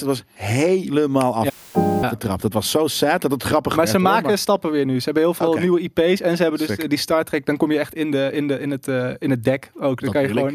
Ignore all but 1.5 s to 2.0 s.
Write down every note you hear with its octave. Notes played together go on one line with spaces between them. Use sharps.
G2 F3 G#3 G5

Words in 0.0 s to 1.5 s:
Het was helemaal Ja.